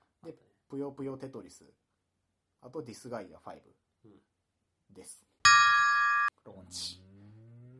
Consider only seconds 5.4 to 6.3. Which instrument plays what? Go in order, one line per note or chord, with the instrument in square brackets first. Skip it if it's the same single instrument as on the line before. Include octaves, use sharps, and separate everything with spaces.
[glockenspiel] D6 F6 G#6 A#6 D#7